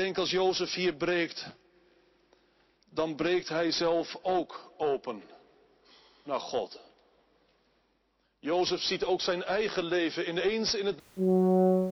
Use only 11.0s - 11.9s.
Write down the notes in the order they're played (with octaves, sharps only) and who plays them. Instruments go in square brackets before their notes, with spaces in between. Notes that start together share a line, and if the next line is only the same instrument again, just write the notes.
[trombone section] F#3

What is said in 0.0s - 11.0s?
denk als Jozef hier breekt, dan breekt hij zelf ook open naar God. Jozef ziet ook zijn eigen leven ineens in het